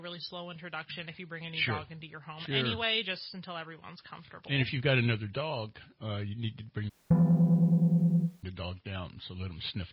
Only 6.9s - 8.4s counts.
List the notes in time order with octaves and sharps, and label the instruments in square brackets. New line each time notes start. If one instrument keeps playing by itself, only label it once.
[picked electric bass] E3 F3 G3 B3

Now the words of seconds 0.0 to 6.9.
really slow introduction if you bring a new Sure. dog into your home Sure. anyway, just until everyone's comfortable. And if you've got another dog, uh, you need to bring